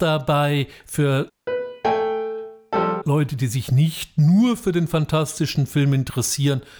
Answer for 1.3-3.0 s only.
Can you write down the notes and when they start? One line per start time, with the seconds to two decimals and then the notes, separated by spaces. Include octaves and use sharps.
1.47 B4
1.85 A3 G5 G#5
2.73 F3 G3 A4